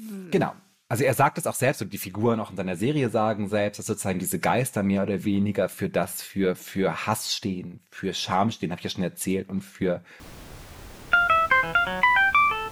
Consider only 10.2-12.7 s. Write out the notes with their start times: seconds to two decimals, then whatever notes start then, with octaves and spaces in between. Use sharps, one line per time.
11.13 F5
11.30 E5
11.51 C5
11.63 E3
11.75 F5
11.87 F#3
12.03 B5
12.16 G5
12.35 D6
12.51 A4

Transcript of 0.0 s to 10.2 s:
genau. Also er sagt es auch selbst und die Figuren auch in seiner Serie sagen selbst, dass sozusagen diese Geister mehr oder weniger für das, für, für Hass stehen, für Scham stehen, habe ich ja schon erzählt, und für,